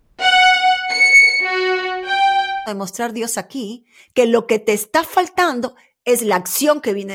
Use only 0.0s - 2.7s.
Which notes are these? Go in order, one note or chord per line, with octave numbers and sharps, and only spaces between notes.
F#5
C#7
F#4
G5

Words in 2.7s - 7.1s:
de mostrar Dios aquí? Que lo que te está faltando es la acción que viene